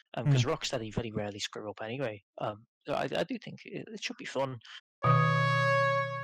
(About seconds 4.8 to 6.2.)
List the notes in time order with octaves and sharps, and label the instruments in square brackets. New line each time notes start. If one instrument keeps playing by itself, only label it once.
[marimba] B2 D#3 D#6 [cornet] C#5